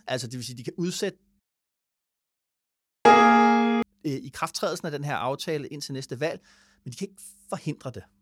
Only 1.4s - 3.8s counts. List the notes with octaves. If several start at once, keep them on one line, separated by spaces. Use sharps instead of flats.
A#3 G#4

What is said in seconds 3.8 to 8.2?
øh, i krafttrædelsen af den her aftale indtil næste valg, men de kan ikke forhindre det.